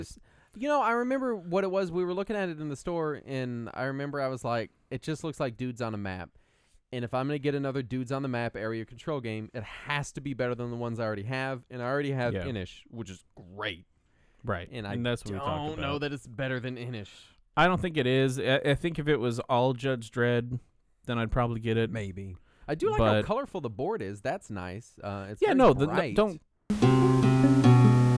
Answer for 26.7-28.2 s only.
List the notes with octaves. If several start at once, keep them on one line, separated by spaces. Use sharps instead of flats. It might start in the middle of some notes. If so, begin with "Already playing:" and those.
Already playing: G#3
C3 F#4
F#4
C3 G#3
C#4
B2 C#4
G#3